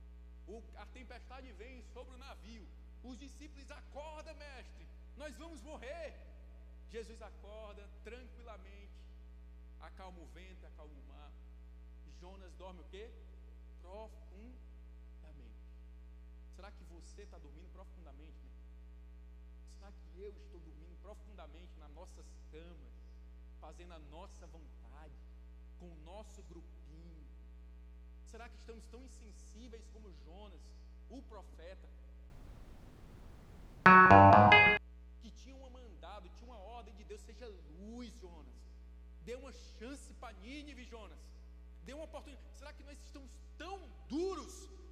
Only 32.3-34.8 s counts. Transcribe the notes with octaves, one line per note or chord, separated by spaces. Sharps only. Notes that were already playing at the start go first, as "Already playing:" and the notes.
F#3
G2
G#2
G#4